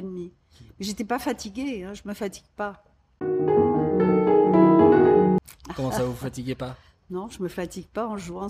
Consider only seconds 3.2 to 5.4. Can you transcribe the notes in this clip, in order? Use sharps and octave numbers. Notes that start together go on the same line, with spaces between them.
D#3 F#4
D#3
G#4
E2
D#3
F#3
A4
D#3
D#3 G#4
F#3
E4
D#3
E2 G#4
D#3 F#4
G#4
F#3